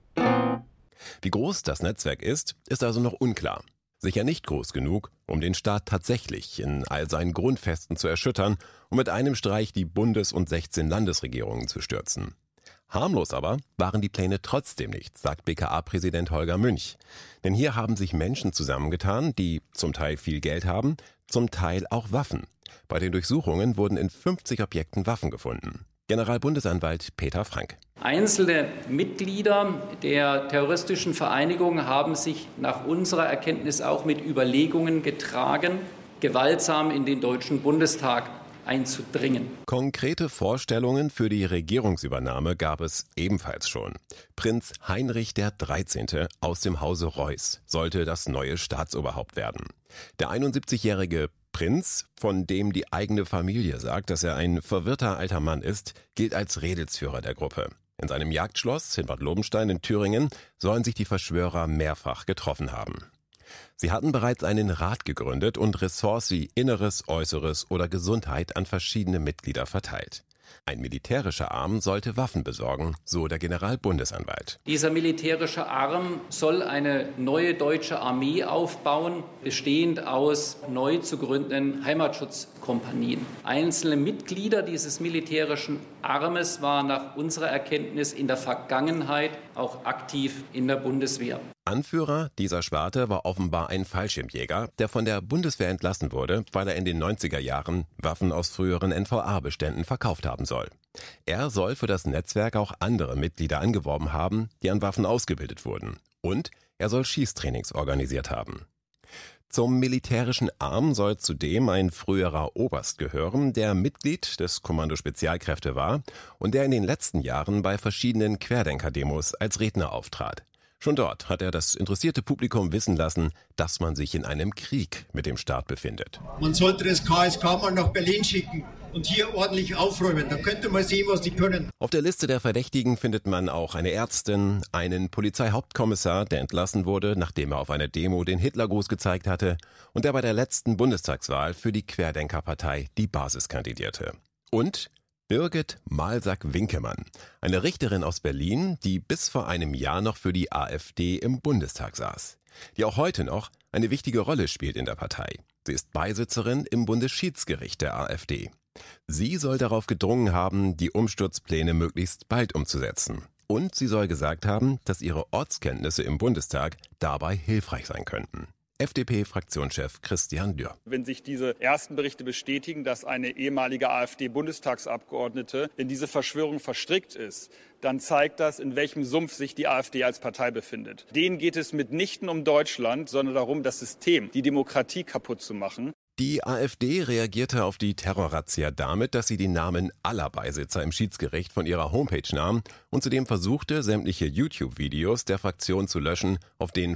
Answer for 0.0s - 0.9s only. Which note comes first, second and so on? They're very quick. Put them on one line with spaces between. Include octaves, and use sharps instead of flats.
E3 B3 A#2 C4